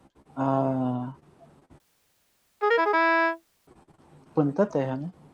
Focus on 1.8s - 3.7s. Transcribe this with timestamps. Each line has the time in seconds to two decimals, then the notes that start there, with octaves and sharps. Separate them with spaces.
2.63 G#4
2.70 A#4
2.78 E4
2.86 G#4
2.93 E4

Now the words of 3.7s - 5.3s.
planeta Terra, né?